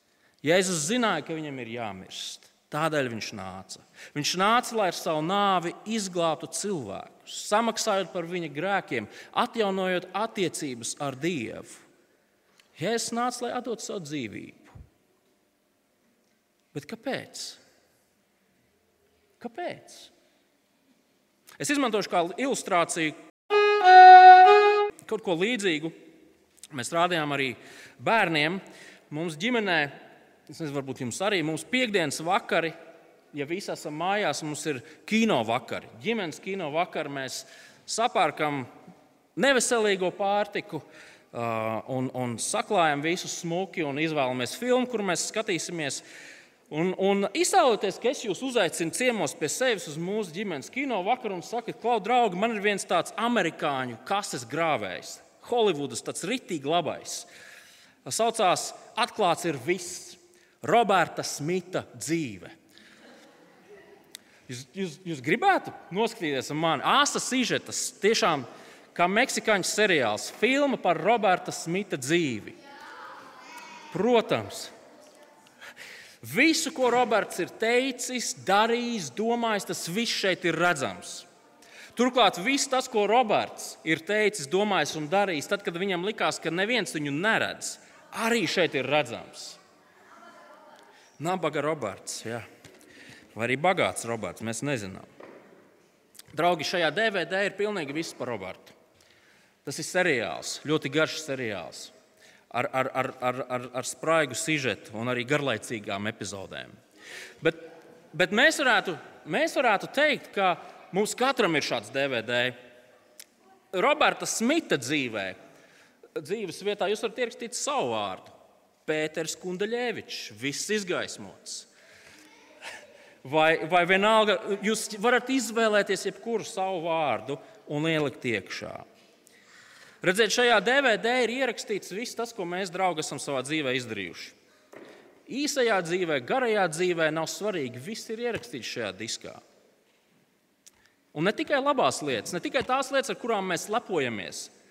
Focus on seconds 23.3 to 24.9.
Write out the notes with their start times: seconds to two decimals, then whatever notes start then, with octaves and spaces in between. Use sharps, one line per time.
23.51 G#4
23.83 F#4
24.47 G#4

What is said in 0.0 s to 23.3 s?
Jēzus zināja, ka viņam ir jāmirst. Tādēļ viņš nāca. Viņš nāca, lai ar savu nāvi izglābtu cilvēkus, samaksājot par viņa grēkiem, atjaunojot attiecības ar Dievu. Jēzus nāca, lai atdotu savu dzīvību. Bet kāpēc? Kāpēc? Es izmantošu kā ilustrāciju